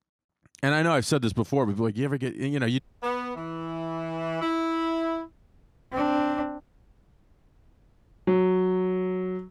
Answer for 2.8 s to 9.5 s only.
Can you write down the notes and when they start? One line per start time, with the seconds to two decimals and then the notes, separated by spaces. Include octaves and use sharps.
3.03 B3
3.36 E3
4.42 E4
5.92 C4 D4
8.27 F#3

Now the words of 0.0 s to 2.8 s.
and I know I've said this before, but like, you ever get, you know, you